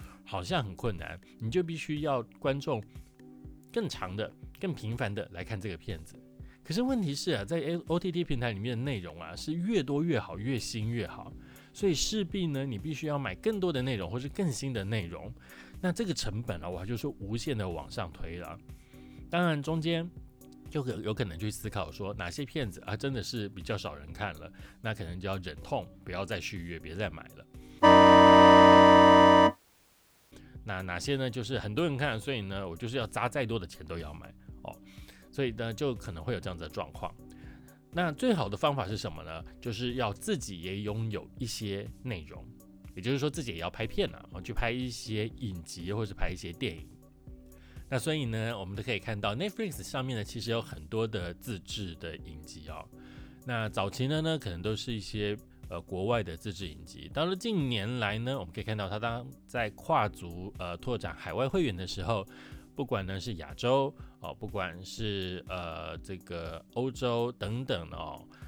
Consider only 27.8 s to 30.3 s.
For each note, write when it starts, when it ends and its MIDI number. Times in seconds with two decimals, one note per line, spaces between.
27.83 29.46 42
27.83 29.46 63
27.83 29.46 74
27.83 29.46 83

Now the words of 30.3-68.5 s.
那哪些呢？就是很多人看，所以呢，我就是要砸再多的钱都要买哦。所以呢，就可能会有这样子的状况。那最好的方法是什么呢？就是要自己也拥有一些内容，也就是说自己也要拍片啊，去拍一些影集或者拍一些电影。那所以呢，我们都可以看到 Netflix 上面呢，其实有很多的自制的影集哦。那早期的呢，可能都是一些呃国外的自制影集。到了近年来呢，我们可以看到它当在跨足呃拓展海外会员的时候。不管呢是亚洲哦，不管是呃这个欧洲等等哦，